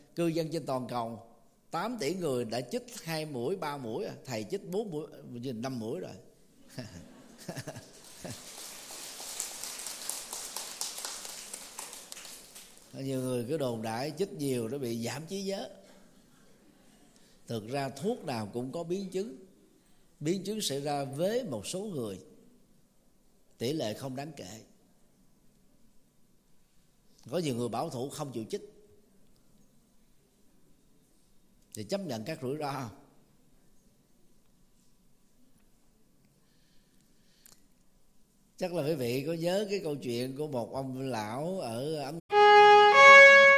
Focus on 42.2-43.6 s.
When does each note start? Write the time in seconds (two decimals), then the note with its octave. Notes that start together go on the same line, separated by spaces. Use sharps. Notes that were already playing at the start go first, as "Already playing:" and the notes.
42.33 G#4
42.95 C#5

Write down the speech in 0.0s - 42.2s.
cư dân trên toàn cầu 8 tỷ người đã chích hai mũi ba mũi à. thầy chích bốn mũi năm mũi rồi. Nhiều người cứ đồn đại chích nhiều nó bị giảm trí nhớ thực ra thuốc nào cũng có biến chứng. Biến chứng xảy ra với một số người. Tỷ lệ không đáng kể. Có nhiều người bảo thủ không chịu chích. Thì chấp nhận các rủi ro. Chắc là quý vị có nhớ cái câu chuyện của một ông lão ở ấn